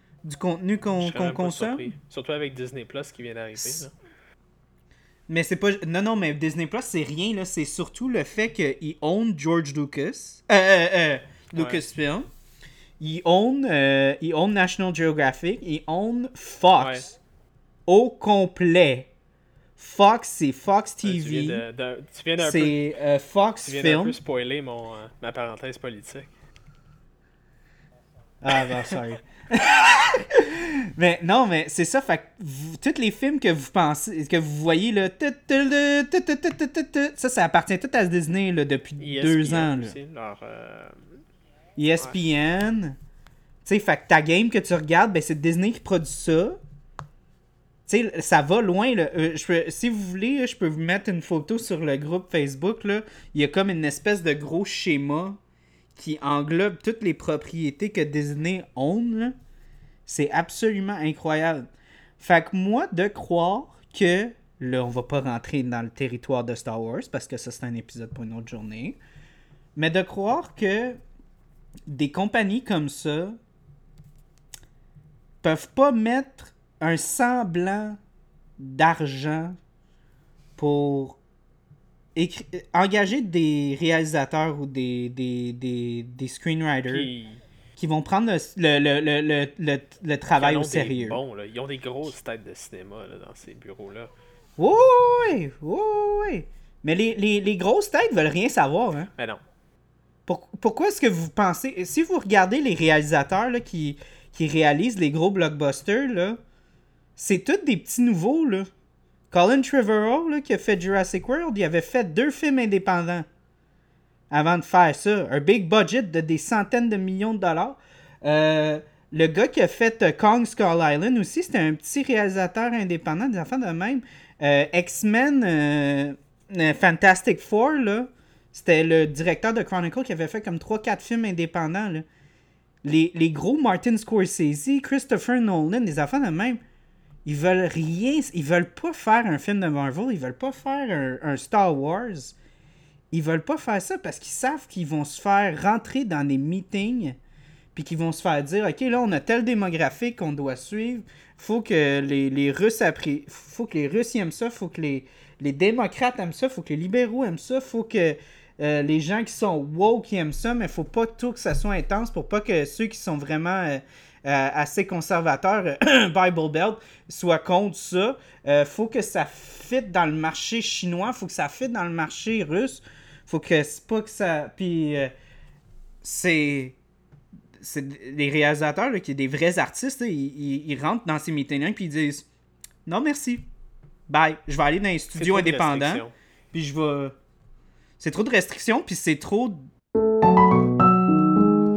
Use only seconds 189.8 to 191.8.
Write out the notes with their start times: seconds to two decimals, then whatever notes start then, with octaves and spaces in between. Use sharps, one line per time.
189.95 A3
190.22 F#3 A5
190.37 B5
190.51 B2 C#6
190.79 F#3 E6
191.08 D#3
191.36 G#3